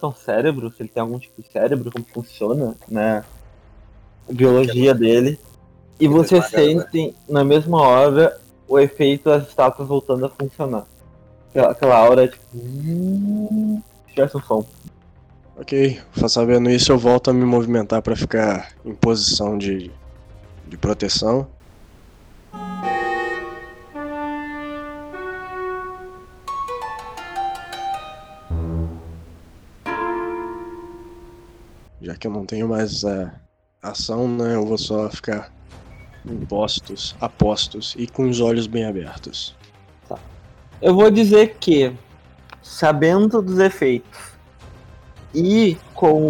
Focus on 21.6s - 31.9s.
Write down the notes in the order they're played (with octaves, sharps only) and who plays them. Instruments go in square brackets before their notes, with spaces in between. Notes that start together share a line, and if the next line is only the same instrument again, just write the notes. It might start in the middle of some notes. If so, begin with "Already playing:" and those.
[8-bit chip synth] F#3 A#3 [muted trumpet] G#4
[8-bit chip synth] F4 A#4 B4 [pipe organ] F#4 D#5 [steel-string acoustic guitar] G5
[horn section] D4
F#4
[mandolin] C#6
B4
A5
A3
F4
G5
F4
G5
D#5
[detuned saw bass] E2
[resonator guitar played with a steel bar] A#3 E4 F4 A4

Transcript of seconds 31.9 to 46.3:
já que eu não tenho mais a ação, né? Eu vou só ficar em postos, apostos e com os olhos bem abertos. Eu vou dizer que, sabendo dos efeitos e com